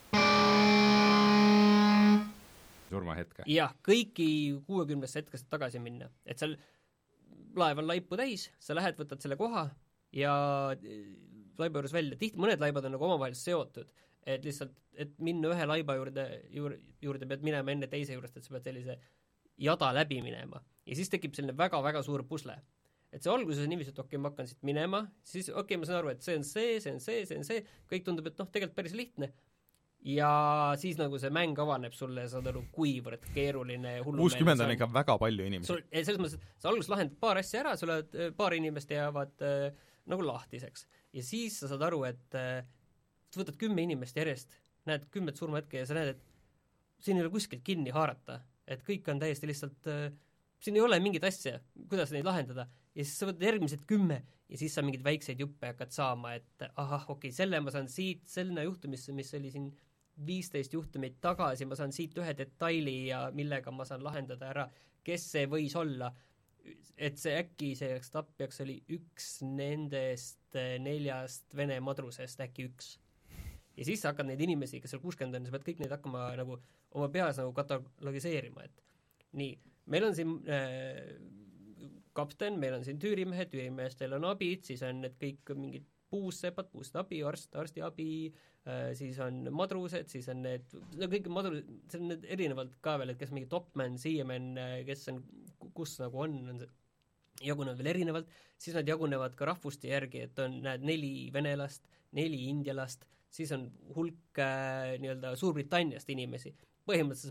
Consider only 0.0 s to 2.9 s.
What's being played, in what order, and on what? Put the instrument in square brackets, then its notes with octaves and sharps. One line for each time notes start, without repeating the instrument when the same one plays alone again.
[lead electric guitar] G#3 D5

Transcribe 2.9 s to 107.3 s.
surmahetke? jah, kõiki kuuekümnesse hetke saad tagasi minna, et seal laev on laipu täis, sa lähed, võtad selle koha ja laiba juures välja, tihti mõned laibad on nagu omavahel seotud, et lihtsalt, et minna ühe laiba juurde, juurde, juurde pead minema enne teise juurest, et sa pead sellise jada läbi minema ja siis tekib selline väga-väga suur pusle. et see alguses on niiviisi, et okei okay,, ma hakkan siit minema, siis okei okay,, ma saan aru, et see on see, see on see, see on see, kõik tundub, et noh, tegelikult päris lihtne, ja siis nagu see mäng avaneb sulle, saad aru, kuivõrd keeruline ja kuuskümmend on ikka väga palju inimesi. selles mõttes, et sa alguses lahendad paar asja ära, sul oled, paar inimest jäävad äh, nagu lahtiseks. ja siis sa saad aru, et äh, võtad kümme inimest järjest, näed kümmet surmahetke ja sa näed, et siin ei ole kuskilt kinni haarata, et kõik on täiesti lihtsalt äh, siin ei ole mingit asja, kuidas neid lahendada, ja siis sa võtad järgmised kümme ja siis sa mingeid väikseid juppe hakkad saama, et ahah, okei okay,, selle ma saan siit, selle juhtumisse, mis oli siin viisteist juhtumit tagasi, ma saan siit ühe detaili ja millega ma saan lahendada ära, kes see võis olla, et see äkki see tapjaks oli üks nendest neljast Vene madrusest, äkki üks. Ja siis sa hakkad neid inimesi, kes seal kuuskümmend on, sa pead kõik neid hakkama nagu oma peas nagu katalogiseerima, et nii meil on siin äh, kapten, meil on siin tüürimehed, tüürimeestel on abid, siis on need kõik mingid puussepad, puustabi, arst, arstiabi äh,, siis on madrused, siis on need, no kõik madru-, see on need erinevalt ka veel, et kes mingi topman, siiaman, äh, kes on, kus nagu on, on see jagunevad veel erinevalt, siis nad jagunevad ka rahvuste järgi, et on, näed, neli venelast, neli indialast, siis on hulk äh, nii-öelda Suurbritanniast inimesi põhimõtteliselt